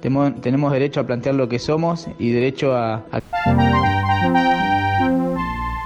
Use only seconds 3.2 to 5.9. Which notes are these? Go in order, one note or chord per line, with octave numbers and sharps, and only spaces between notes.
F5 A5
F2 C3 G3 A#3
G5 A#5
C6
G2 G5 A#5
C6
G5 A#5
F3 C4
G5 A#5
G2
F3 C4
A#1 A5 C6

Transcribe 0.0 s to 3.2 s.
tenemos derecho a plantear lo que somos y derecho a, a